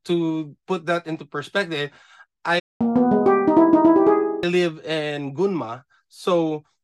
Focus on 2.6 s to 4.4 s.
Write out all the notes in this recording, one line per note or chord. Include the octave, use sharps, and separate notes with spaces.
A#3
B3
G#3
G4
D#4
E4
D#4
E4
G4
G#4